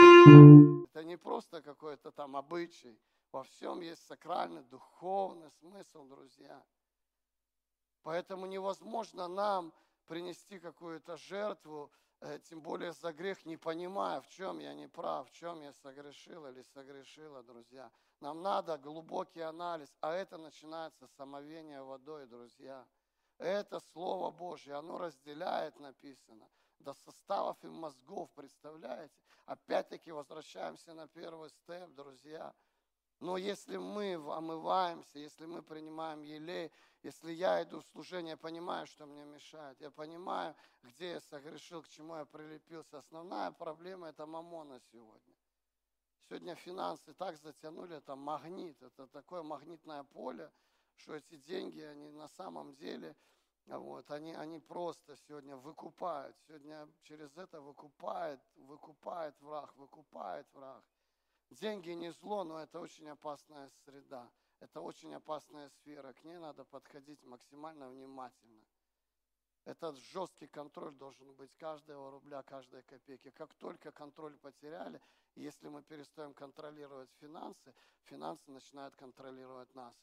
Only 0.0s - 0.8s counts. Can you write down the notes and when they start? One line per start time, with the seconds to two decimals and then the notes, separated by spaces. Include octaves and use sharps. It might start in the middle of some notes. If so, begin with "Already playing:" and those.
Already playing: F4
0.26 D3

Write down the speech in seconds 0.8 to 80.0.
Это не просто какой-то там обычай. Во всем есть сакральный, духовный смысл, друзья. Поэтому невозможно нам принести какую-то жертву, э, тем более за грех, не понимая, в чем я не прав, в чем я согрешил или согрешила, друзья. Нам надо глубокий анализ, а это начинается с омовения водой, друзья. Это Слово Божье, оно разделяет, написано, до составов и мозгов, представляете? Опять-таки возвращаемся на первый степ, друзья– но если мы омываемся, если мы принимаем елей, если я иду в служение, я понимаю, что мне мешает, я понимаю, где я согрешил, к чему я прилепился. Основная проблема– это мамона сегодня. Сегодня финансы так затянули, это магнит, это такое магнитное поле, что эти деньги, они на самом деле, вот, они, они просто сегодня выкупают, сегодня через это выкупает, выкупает враг, выкупает враг. Деньги не зло, но это очень опасная среда. Это очень опасная сфера. К ней надо подходить максимально внимательно. Этот жесткий контроль должен быть каждого рубля, каждой копейки. Как только контроль потеряли, если мы перестаем контролировать финансы, финансы начинают контролировать нас.